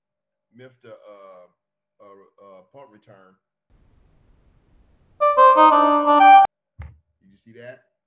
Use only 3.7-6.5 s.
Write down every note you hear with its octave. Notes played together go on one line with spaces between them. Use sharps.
D5
C5
D#4
D4
D4
G5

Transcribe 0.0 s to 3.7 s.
milked a, uh, a, a punt return.